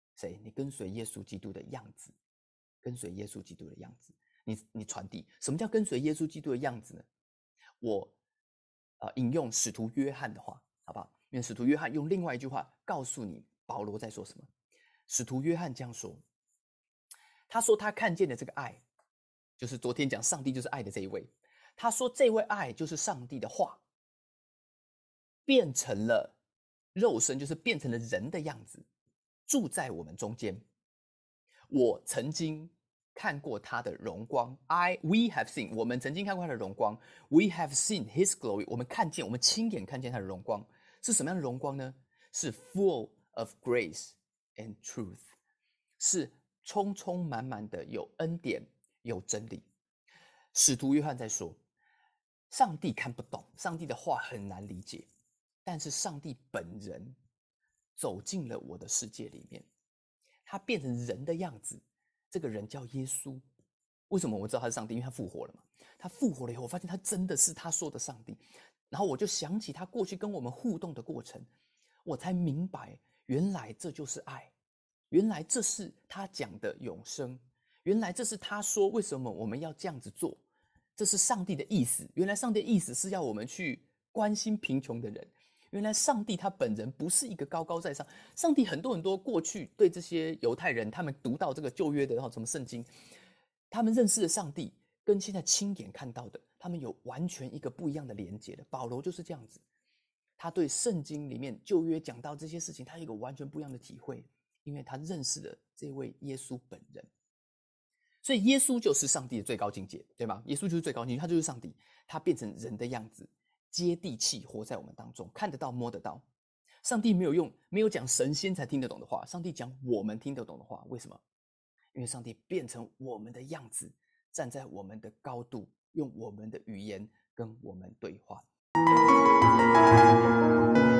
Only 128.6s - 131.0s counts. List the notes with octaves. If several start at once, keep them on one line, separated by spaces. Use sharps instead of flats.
E3 A#5
B5
A#3
B5
C#4 C#6
G#4 B5
A#2 B5
A#3 A#5
E4 G#5
G#5
A#2
G#5
A#2
A#3
D#4
A#2
C#3 B4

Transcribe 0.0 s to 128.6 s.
谁？你跟随耶稣基督的样子，跟随耶稣基督的样子，你你传递什么叫跟随耶稣基督的样子呢？我啊，引用使徒约翰的话，好不好？因为使徒约翰用另外一句话告诉你保罗在说什么。使徒约翰这样说，他说他看见的这个爱，就是昨天讲上帝就是爱的这一位。他说这位爱就是上帝的话，变成了肉身，就是变成了人的样子。住在我们中间。我曾经看过他的荣光。I we have seen，我们曾经看过他的荣光。We have seen his glory，我们看见，我们亲眼看见他的荣光 是什么样的荣光呢？是 full of grace and truth，是充充满满的有恩典有真理。使徒约翰在说，上帝看不懂，上帝的话很难理解，但是上帝本人。走进了我的世界里面，他变成人的样子。这个人叫耶稣。为什么我知道他是上帝？因为他复活了嘛。他复活了以后，我发现他真的是他说的上帝。然后我就想起他过去跟我们互动的过程，我才明白，原来这就是爱，原来这是他讲的永生，原来这是他说为什么我们要这样子做，这是上帝的意思。原来上帝的意思是要我们去关心贫穷的人。原来上帝他本人不是一个高高在上。上帝很多很多过去对这些犹太人，他们读到这个旧约的然后什么圣经，他们认识的上帝跟现在亲眼看到的，他们有完全一个不一样的连接的。保罗就是这样子，他对圣经里面旧约讲到这些事情，他有一个完全不一样的体会，因为他认识了这位耶稣本人。所以耶稣就是上帝的最高境界，对吗？耶稣就是最高境界，他就是上帝，他变成人的样子。接地气，活在我们当中，看得到、摸得到。上帝没有用，没有讲神仙才听得懂的话，上帝讲我们听得懂的话。为什么？因为上帝变成我们的样子，站在我们的高度，用我们的语言跟我们对话。